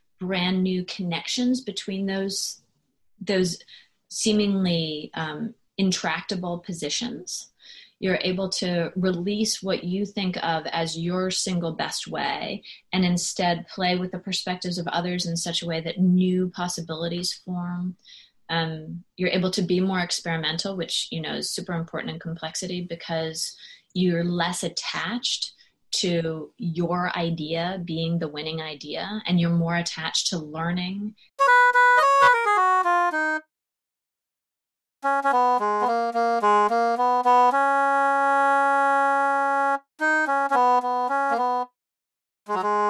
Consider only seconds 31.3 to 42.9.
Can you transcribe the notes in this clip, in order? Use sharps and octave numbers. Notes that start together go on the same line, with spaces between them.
C#5
B4
B4
D#5
C#5
B4
A#4
G#4
F#4
F4
D#4
C#4
C#4
B3
G#3
B3
A#3
A#3
G#3
A#3
B3
B3
C#4
D#4
C#4
C#4
B3
B3
C#4
A#3
B3
G#3
F#3
G#3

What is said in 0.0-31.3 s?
brand new connections between those those seemingly um, intractable positions. You're able to release what you think of as your single best way and instead play with the perspectives of others in such a way that new possibilities form. Um, you're able to be more experimental which you know is super important in complexity because you're less attached to your idea being the winning idea and you're more attached to learning